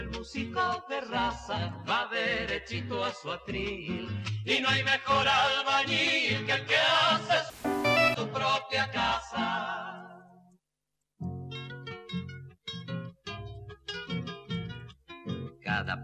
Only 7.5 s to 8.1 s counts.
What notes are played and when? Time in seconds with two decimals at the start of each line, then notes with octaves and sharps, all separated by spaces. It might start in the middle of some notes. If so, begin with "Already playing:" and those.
7.64 B3 D4 G4
7.84 B2 D5
7.96 E5